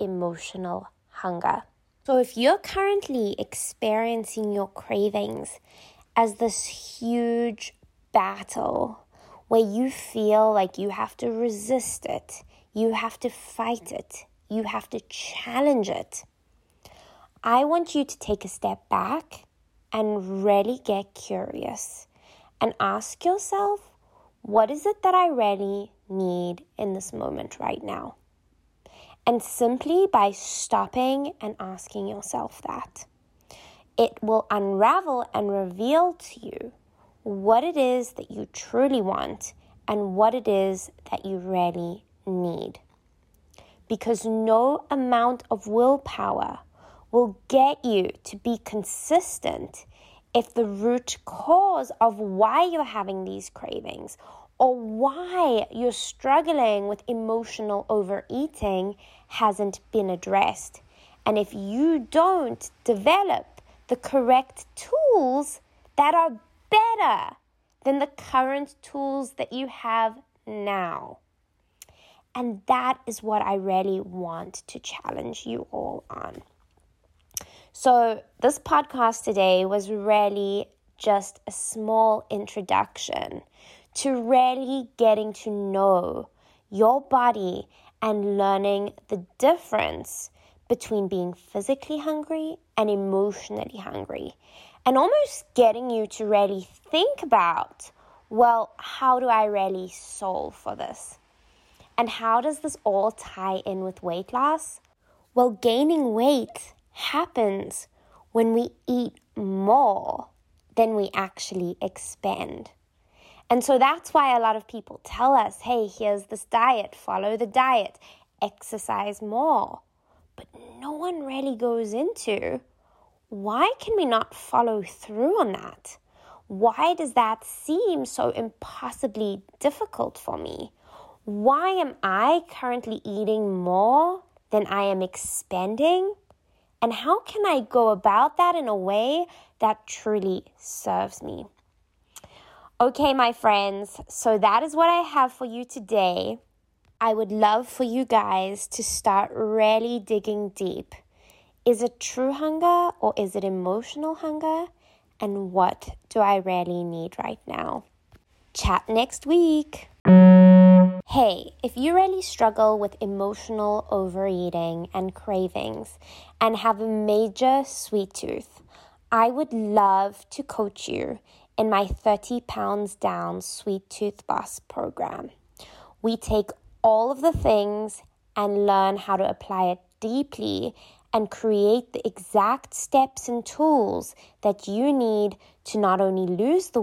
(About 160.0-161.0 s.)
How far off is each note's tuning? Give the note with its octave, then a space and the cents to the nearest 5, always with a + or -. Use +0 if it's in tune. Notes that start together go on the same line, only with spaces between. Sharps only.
F#3 +0